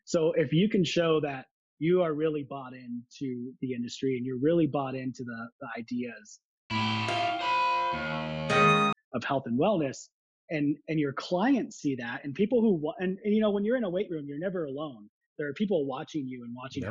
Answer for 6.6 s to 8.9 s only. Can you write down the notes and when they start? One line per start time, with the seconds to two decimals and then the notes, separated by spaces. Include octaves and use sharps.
6.71 A2 E4 G4
7.08 F4 F5
7.41 C5 B5
7.93 D#2
8.50 D#3 G#3 C#4 F4 D#6 A#6